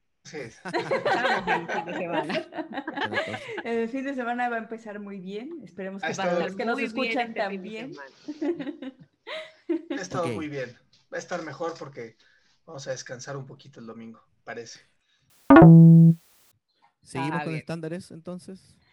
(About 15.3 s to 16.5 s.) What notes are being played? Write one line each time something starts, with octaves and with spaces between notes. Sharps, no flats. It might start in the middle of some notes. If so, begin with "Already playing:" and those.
C#4
E4
E3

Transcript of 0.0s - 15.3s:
Entonces, El fin de semana va a empezar muy bien. Esperemos que para los que nos escuchan este también. Ha estado muy bien. Va a estar mejor porque vamos a descansar un poquito el domingo, parece.